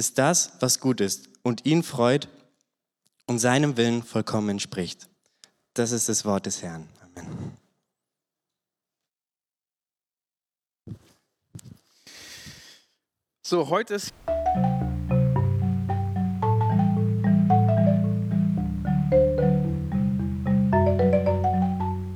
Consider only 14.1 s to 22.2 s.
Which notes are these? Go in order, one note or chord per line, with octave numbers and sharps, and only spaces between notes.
D2 E5
F#5
C3 F#3
G5
D2
C3 F#3
G2
F#3
G2 G5
F#3
A2 A5
A5
E3 G3
G5
A2
E3 G3
A2 F#5
E5
E3 G3
D5
A2
E3 G3
D2
D3 F#3
D2 C5
D3 F#3 B4
E2
C3 G3
E2
C3 G3
F#2 E5
D5
F#3 B4
D5
F#2 D5
F#5
F#3
G5
F#2 A5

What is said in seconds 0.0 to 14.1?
ist das, was gut ist und ihn freut und seinem Willen vollkommen entspricht. Das ist das Wort des Herrn. Amen. So, heute ist